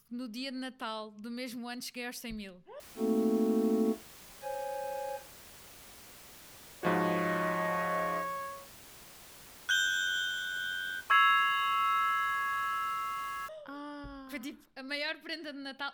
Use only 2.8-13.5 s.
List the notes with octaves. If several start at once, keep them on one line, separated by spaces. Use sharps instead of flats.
A3 A#3 C4 D#4 F#4 A4
C5 C#5 G#5
G#2 F3 F#4 C#5 D#5
F#6 G6 G7
C#6 E6 G#6 C7 F7